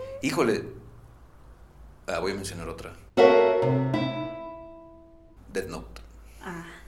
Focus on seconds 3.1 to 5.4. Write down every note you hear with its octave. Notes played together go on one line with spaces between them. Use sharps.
F#4 A4 A#4 C#5 E5 F5
C3
E4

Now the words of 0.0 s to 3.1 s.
Híjole. Ah, voy a mencionar otra.